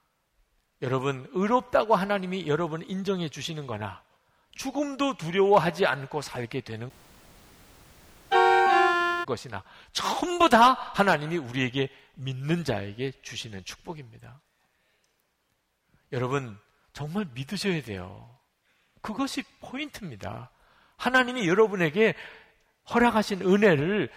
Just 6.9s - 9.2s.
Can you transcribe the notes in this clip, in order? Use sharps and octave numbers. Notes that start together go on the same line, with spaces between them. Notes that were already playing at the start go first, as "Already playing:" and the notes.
F#4 A#4 G5
F4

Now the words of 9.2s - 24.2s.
것이나 전부 다 하나님이 우리에게 믿는 자에게 주시는 축복입니다. 여러분 정말 믿으셔야 돼요. 그것이 포인트입니다. 하나님이 여러분에게 허락하신 은혜를